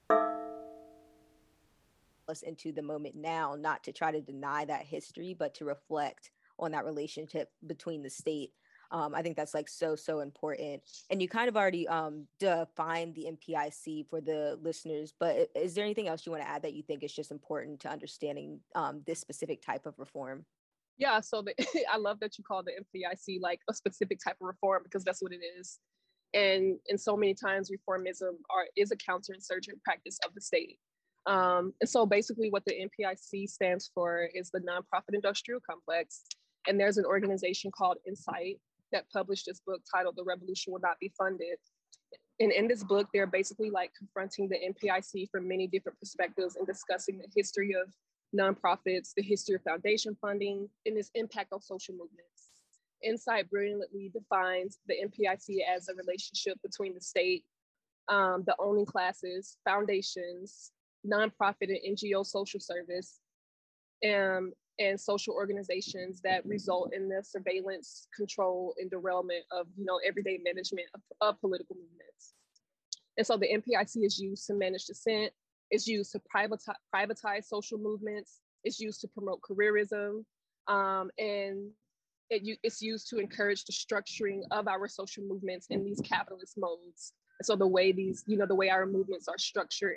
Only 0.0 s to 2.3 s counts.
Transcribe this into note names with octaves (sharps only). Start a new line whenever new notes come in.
D#4 A4 E5 F5 D6 E6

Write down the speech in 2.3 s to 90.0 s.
us into the moment now not to try to deny that history but to reflect on that relationship between the state um, I think that's like so, so important. And you kind of already um, defined the NPIC for the listeners, but is there anything else you want to add that you think is just important to understanding um, this specific type of reform? Yeah, so the, I love that you call the NPIC like a specific type of reform because that's what it is. And and so many times reformism are is a counterinsurgent practice of the state. Um, and so basically what the NPIC stands for is the nonprofit industrial complex. And there's an organization called INCITE that published this book titled The Revolution Will Not Be Funded. And in this book, they're basically like confronting the NPIC from many different perspectives and discussing the history of nonprofits, the history of foundation funding, and its impact on social movements. INCITE brilliantly defines the NPIC as a relationship between the state, um, the owning classes, foundations, nonprofit and NGO social service, um, and social organizations that result in the surveillance, control, and derailment of you know everyday management of, of political movements. And so the NPIC is used to manage dissent, it's used to privatize, privatize social movements. It's used to promote careerism. Um, and it, it's used to encourage the structuring of our social movements in these capitalist modes. And so the way these, you know, the way our movements are structured